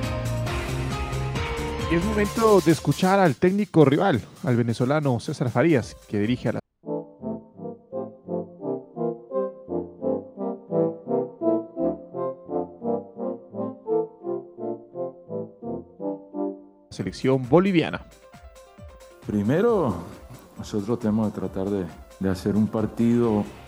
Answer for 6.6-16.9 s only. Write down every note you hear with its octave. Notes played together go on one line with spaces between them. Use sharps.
E3 A3 D4
E2 C3 E3 A3
G2 E3 A#3
A2 F3 C4 G4 C5
G2 F3 A3
C3 E3 A#3 D4 G4
E3 A#3 F4
G3 C4 G4 C5
F2 E3 A#3 D4 F4
G2 E3 A3 C4
C3 G3 A#3
A2 E3 G3
C3 E3 A#3
A#2 F3 A3 E4
D2 D3 F3 C4 E4
C3 F3 C4 F4 C5
F2 D3 F3
G2 E3 G3 A#3
A#2 G3 C4
A2 G3 C4
E3 A#3 E4 A4
C3 G3 C4 F4
A#2 A3 D4 F4 A#4
C3 F3 C4 F4 C5
A2 E3 G3
F2 C3 E3 A#3 F4
E3 G3 D4
G3 D4 F4